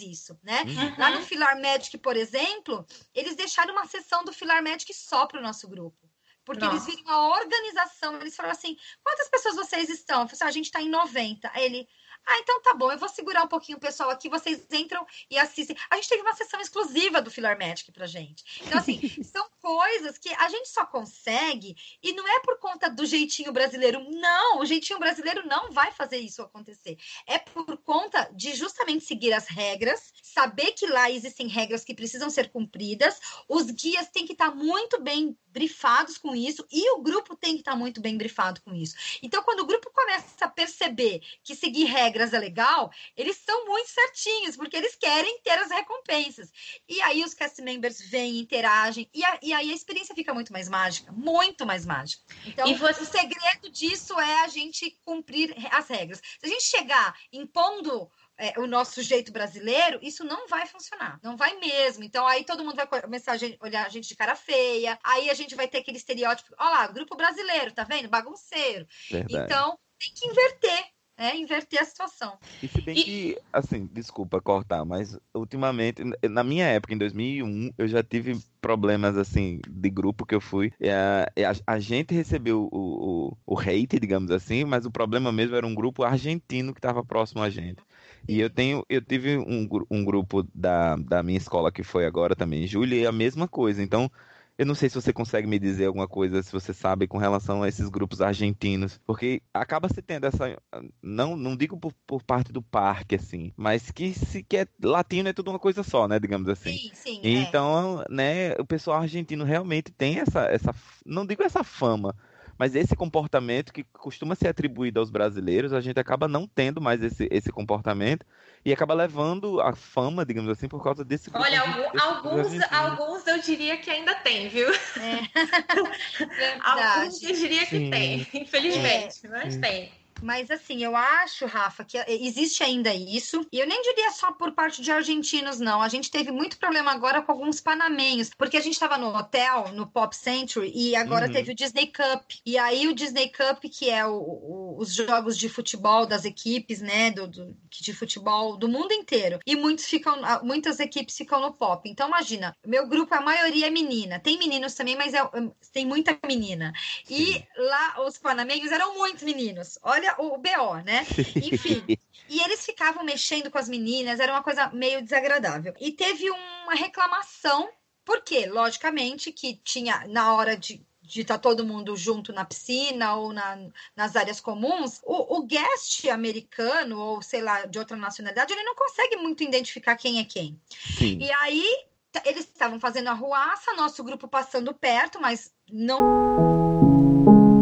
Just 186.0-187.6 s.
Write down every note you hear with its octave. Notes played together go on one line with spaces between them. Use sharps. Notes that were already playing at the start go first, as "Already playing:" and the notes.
Already playing: B3 G#4
E3
C#3
G#3